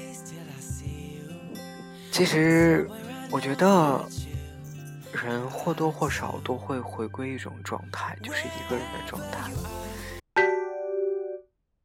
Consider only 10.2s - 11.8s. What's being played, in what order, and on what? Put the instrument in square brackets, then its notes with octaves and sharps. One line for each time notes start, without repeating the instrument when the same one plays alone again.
[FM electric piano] F#4 G4 D5 [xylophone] A5 G6 B6